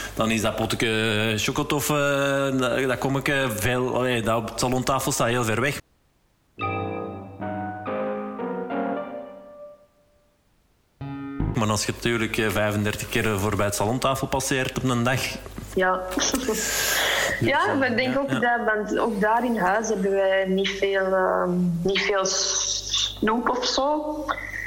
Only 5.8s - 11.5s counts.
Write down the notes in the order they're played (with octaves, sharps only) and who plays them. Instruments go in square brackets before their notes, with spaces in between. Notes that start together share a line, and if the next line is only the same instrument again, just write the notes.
[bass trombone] A1 [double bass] G2 [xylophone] G5 D#6 E7
[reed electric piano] G2 D#4 F#5
G#3 C4 D6 D#6
F#3 B3 A#4
G3 A#3 C4 C#4 A#4 F5
D5
[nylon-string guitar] C#3
[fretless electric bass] G#1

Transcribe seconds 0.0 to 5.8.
dan is dat potje chocotoffen, dat, kom ik veel... Allee, dat op salontafel staat heel ver weg.